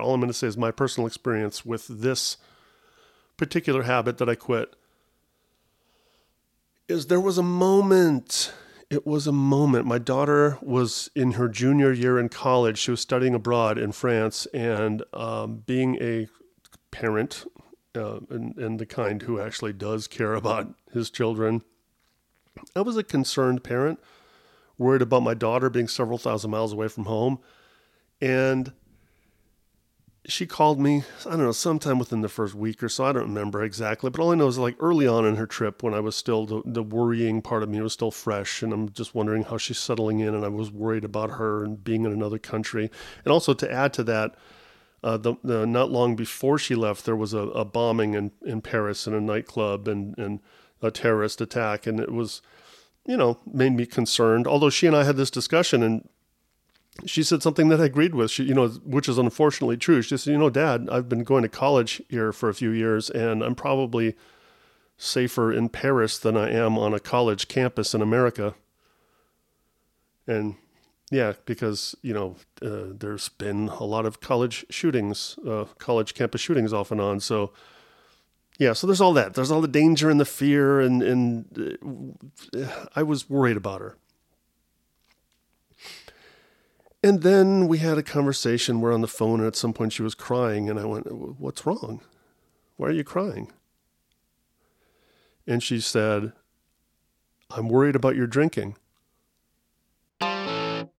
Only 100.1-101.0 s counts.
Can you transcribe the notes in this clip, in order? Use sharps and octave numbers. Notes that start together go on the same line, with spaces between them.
F3 G3
E3 C#4 A4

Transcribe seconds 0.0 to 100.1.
All I'm going to say is my personal experience with this particular habit that I quit is there was a moment it was a moment. My daughter was in her junior year in college. She was studying abroad in France, and um, being a parent uh, and, and the kind who actually does care about his children, I was a concerned parent, worried about my daughter being several thousand miles away from home. And she called me, I don't know, sometime within the first week or so. I don't remember exactly, but all I know is like early on in her trip when I was still, the, the, worrying part of me was still fresh. And I'm just wondering how she's settling in. And I was worried about her and being in another country. And also to add to that, uh, the, the, not long before she left, there was a, a bombing in, in Paris in a nightclub and, and a terrorist attack. And it was, you know, made me concerned. Although she and I had this discussion and she said something that I agreed with. She, you know, which is unfortunately true. She said, "You know, Dad, I've been going to college here for a few years, and I'm probably safer in Paris than I am on a college campus in America." And yeah, because you know, uh, there's been a lot of college shootings, uh, college campus shootings off and on. So yeah, so there's all that. There's all the danger and the fear, and and uh, I was worried about her. And then we had a conversation. We're on the phone, and at some point she was crying, and I went, What's wrong? Why are you crying? And she said, I'm worried about your drinking.